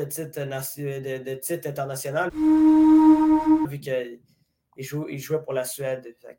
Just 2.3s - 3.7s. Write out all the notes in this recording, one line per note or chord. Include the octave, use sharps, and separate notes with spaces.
D#4